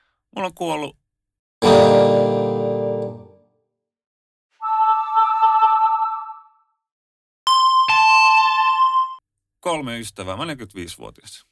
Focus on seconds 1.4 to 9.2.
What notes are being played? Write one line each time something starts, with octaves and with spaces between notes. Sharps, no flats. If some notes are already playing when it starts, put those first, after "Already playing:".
A#2 D3 G3 A#3 D#4
A5 D6 E6
C6
A5